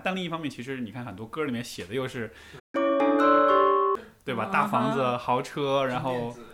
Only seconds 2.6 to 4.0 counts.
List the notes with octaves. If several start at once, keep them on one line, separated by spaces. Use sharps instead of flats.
C#4 E4 C#5 D6
D4 E4 A4 C#5 G#5
C#5 D5 C6 E6 F#6
G4 C6 C#6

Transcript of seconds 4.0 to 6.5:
对吧？大房子、豪车，然后